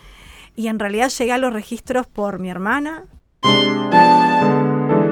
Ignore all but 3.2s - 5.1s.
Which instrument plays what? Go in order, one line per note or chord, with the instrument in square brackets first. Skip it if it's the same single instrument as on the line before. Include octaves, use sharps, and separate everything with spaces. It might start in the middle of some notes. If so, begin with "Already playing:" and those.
[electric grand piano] C3 G#3 D4 [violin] C6
[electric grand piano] F3 G#3 B3 D4 [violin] A5
[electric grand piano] D3 G#3 B3
E3 G#3 D4 A4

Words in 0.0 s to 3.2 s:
Y en realidad llegué a los registros por mi hermana,